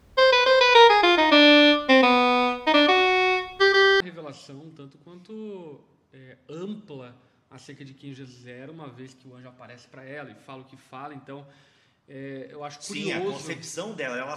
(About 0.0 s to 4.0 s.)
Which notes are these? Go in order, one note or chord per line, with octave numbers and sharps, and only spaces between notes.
C5
B4
C5
B4
A#4
G#4
F4
D#4
D4
C4
B3
D#4
D4
F#4
G4
G4